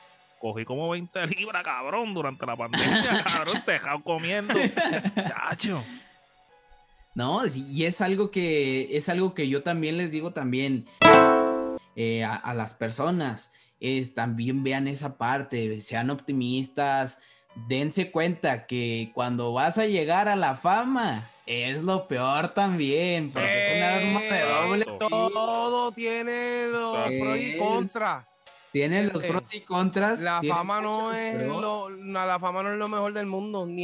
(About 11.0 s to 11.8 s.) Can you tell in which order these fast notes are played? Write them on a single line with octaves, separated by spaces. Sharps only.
E5 E4 A4 F#4 C4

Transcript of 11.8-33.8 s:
eh, a, a las personas. Es también vean esa parte, sean optimistas, dense cuenta que cuando vas a llegar a la fama es lo peor también, porque es un arma de doble. Todo tiene los pros y contras. Tiene los Eh, pros y contras. La fama no es lo, no, la fama no es lo mejor del mundo, ni